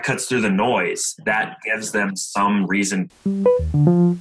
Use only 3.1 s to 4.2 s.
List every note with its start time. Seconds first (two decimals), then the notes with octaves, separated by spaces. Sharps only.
3.26 G3
3.46 B4
3.59 D#2
3.74 D3
3.87 F3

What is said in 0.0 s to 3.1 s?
cuts through the noise. That gives them some reason